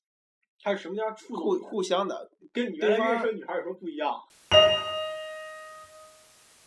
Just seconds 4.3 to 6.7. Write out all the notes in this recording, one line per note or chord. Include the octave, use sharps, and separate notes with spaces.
D#5 F7